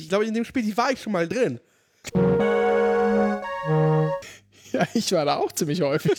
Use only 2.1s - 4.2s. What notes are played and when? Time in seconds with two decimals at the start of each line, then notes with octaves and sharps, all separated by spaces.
2.15 E2 C#3 F#3 A#4
2.39 G#3 C#5 F#5
3.42 C#5 A#5
3.65 D#3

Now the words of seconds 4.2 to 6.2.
Ja, ich war da auch ziemlich häufig.